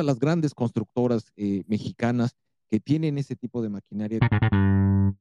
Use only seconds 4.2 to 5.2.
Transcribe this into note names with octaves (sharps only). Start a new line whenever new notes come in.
A#2
G#2
A2
G2